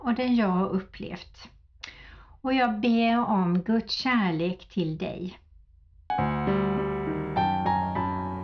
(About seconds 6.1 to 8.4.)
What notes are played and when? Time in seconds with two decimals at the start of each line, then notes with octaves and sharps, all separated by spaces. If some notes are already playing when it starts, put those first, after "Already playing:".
Already playing: F#5 G#5
6.18 D2
6.47 G3
6.77 G3
7.07 D#3
7.36 F#2 G5 A5
7.65 F#2 G#5 A#5
7.95 F#2 A5 B5